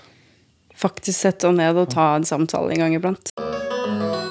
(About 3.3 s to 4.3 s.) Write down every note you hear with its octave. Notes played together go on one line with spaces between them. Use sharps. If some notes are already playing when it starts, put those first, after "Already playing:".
D#2
C#5
B3
G#2
E3
F#4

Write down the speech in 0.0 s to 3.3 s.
faktisk sette oss ned og ta en samtale en gang iblant.